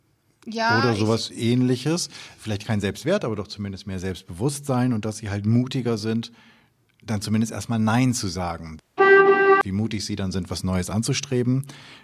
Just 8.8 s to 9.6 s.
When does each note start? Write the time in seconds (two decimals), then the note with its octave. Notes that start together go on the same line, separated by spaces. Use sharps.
8.99 G4
9.28 G4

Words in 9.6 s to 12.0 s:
Wie mutig sie dann sind, was Neues anzustreben,